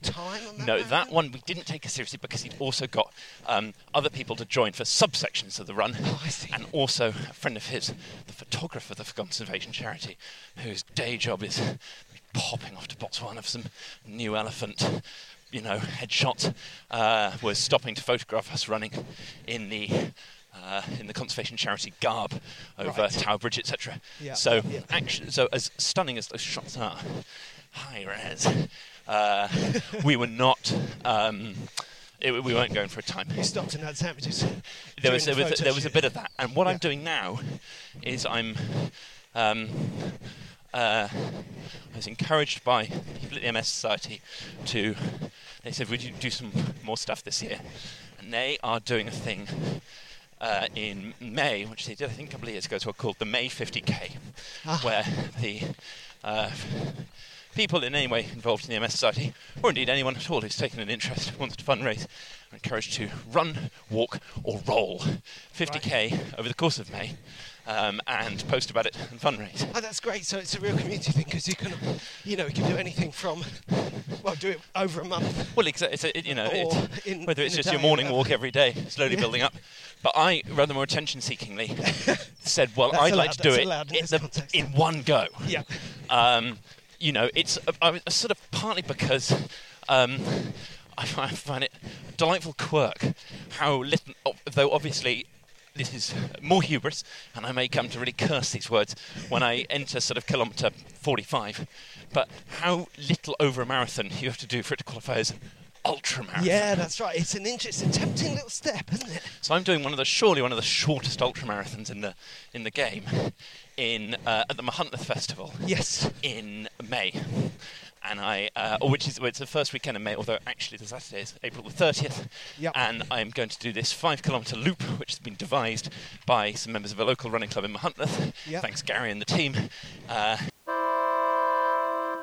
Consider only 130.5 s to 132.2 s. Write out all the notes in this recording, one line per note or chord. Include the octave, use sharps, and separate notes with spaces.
E4 C5 D5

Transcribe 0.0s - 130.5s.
time on that? No, that one we didn't take as seriously because he'd also got um, other people to join for subsections of the run. Oh, I see. And also a friend of his, the photographer of the conservation charity, whose day job is popping off to Botswana for some new elephant, you know, headshot, uh, was stopping to photograph us running in the. Uh, in the conservation charity garb over Right. Tower Bridge, etc. Yeah, So, yeah. actually, so as stunning as those shots are, high res, uh, we were not. Um, it, we weren't going for a time. You stopped and had sandwiches. There was, there the was, there was a bit of that. And what I'm doing now is I'm. Um, uh, I was encouraged by people at the MS Society to. They said, "Would you do some more stuff this year?" And they are doing a thing uh, in May, which they did I think a couple of years ago, called the May 50k, Ah. where the uh, people in any way involved in the MS Society, or indeed anyone at all who's taken an interest, wants to fundraise, are encouraged to run, walk, or roll 50k over the course of May. Um, and post about it and fundraise. Oh, that's great. So it's a real community thing because you can, you know, you can do anything from, well, do it over a month. Well, exa- it's a, it, you know, it's, in- whether it's just your morning walk every day, slowly building up. But I, rather more attention-seekingly, said, "Well, That's I'd like to do it in the- in one go." Yeah. Um, you know, it's I was sort of partly because um, I I find it a delightful quirk how little, though obviously this is more hubris, and I may come to really curse these words when I enter sort of kilometre 45, but how little over a marathon you have to do for it to qualify as an ultra marathon. Yeah, that's right. It's an interesting, tempting little step, isn't it? So I'm doing one of the surely one of the shortest ultra marathons in the in the game in uh, at the Machynlleth Festival Yes. in May. And I, uh, which is well, it's the first weekend in May, although actually the Saturday is April the 30th. Yep. And I'm going to do this five kilometre loop, which has been devised by some members of a local running club in Machynlleth. Yep. Thanks, Gary and the team. Uh,